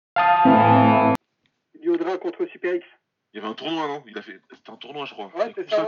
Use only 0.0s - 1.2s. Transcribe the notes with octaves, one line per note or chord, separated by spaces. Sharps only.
F5 A5 D#6
A2 E3 C4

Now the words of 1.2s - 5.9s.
Liodra contre Super X. Il y avait un tournoi, non? Il a fait. C'était un tournoi, je crois. Ouais, c'est ça.